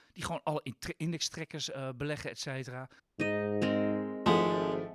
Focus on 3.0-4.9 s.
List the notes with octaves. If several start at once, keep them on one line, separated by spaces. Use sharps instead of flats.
G#2 D#4 D#5
G#3 C4 A#4
G#1 F3 G#3 A3 E4 E5 F#5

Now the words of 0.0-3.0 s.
die gewoon alle indextrekkers uh, beleggen, et cetera.